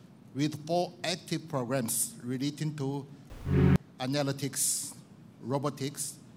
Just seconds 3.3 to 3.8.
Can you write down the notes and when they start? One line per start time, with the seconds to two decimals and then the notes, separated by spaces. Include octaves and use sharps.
3.43 F2 C#3 F#3